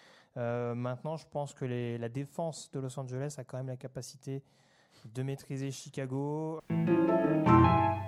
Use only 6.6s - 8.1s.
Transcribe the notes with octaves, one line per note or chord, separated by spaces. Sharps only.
A2 E3
F3 G3 C#4 E4
A4 E5
D#3
F2 B2 G#3 E4 G4 A5 C6 E6
G2 E5 G#5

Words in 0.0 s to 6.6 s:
Euh, maintenant, je pense que les- la défense de Los Angeles a quand même la capacité de maîtriser Chicago.